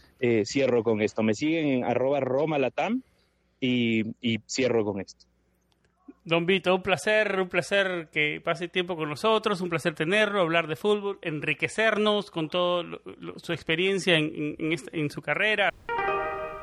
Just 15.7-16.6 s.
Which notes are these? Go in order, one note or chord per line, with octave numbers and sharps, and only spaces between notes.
A#4
G4
D#5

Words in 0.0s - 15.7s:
eh, cierro con esto. Me siguen en arroba Roma Latam y, y cierro con esto. Don Vito, un placer, un placer que pase tiempo con nosotros, un placer tenerlo, hablar de fútbol, enriquecernos con toda su experiencia en, su carrera.